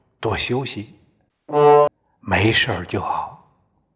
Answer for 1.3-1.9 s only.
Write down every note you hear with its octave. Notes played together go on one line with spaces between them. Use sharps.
D3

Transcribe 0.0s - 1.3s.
多休息，